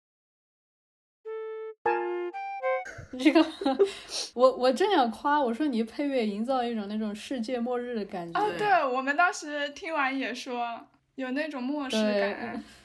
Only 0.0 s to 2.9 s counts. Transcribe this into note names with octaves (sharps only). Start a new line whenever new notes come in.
A4
F4 A#4 G#5 A5
G5
C5 F#5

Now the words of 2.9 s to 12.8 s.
这个，我我正想夸，我说你配乐营造一种那种世界末日的感觉，啊，对对我们当时听完也说有那种末世对感。